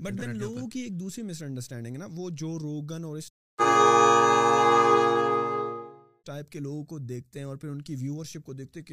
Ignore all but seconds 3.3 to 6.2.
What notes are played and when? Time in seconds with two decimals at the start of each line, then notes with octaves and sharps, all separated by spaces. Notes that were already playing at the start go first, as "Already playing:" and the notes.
3.60 A#2 C#3 G#4